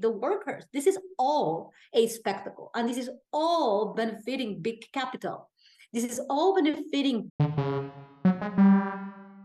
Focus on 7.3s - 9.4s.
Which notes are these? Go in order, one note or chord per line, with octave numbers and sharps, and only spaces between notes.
D3
C#3
F#3
G#3
G3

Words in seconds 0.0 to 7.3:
the workers this is all a spectacle and this is all benefiting big capital this is all benefiting